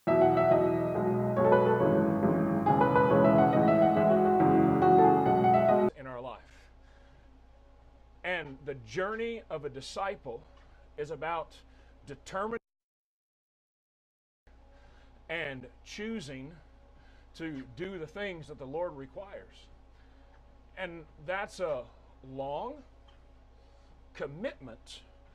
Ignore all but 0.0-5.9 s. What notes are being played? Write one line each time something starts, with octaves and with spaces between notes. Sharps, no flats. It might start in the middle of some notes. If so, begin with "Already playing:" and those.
E2 B2 F#3 E5
F#5
E5
E2 B2 F#3 D#5
B1 B2 G#3
B1 B2 G#3 C#5
A4
B4
A4
G#1 F#2 E3 G#3 C#5
G#1 F#2 E3 G#3
E1 D#2 C#3 E3 G#3 G#4
B4
B4
E1 D#2 C#3 E3 G#3 C#5
E5
F#5
A1 A2 E3 G#3 D#5
E5
F#5
A1 A2 E3 G#3 E5
F#4
F#4
F#1 E2 C#3 G#3
F#1 E2 C#3 G#3 F#4
A4
G#4
B1 B2 G#3 F#5
F#5
E5
B2 G#3 D#5